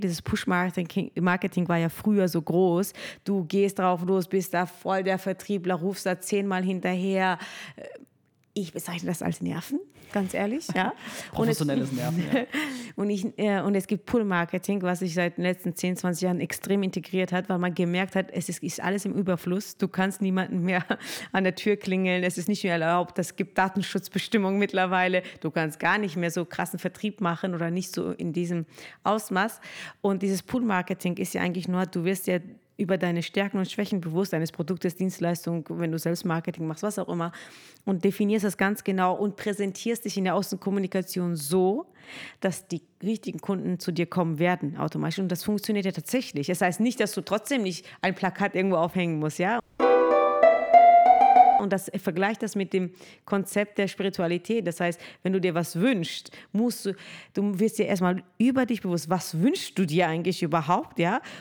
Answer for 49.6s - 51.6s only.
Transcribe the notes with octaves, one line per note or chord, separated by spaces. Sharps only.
E4 G4 B4 C#5
D5
E5
F5
F#5
G5
F#5